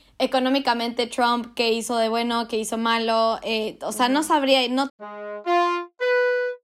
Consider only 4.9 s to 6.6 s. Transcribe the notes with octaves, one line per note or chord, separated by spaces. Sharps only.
G#3
F4
B4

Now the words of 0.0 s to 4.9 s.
económicamente Trump qué hizo de bueno, qué hizo malo, eh, o sea, no sabría, no